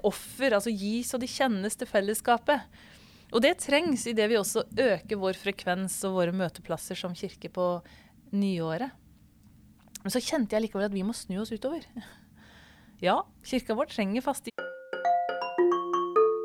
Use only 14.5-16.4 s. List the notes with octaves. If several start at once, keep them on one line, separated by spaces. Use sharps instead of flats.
C5
C5
F5
C5
B5
F4
C#6
C#6
A4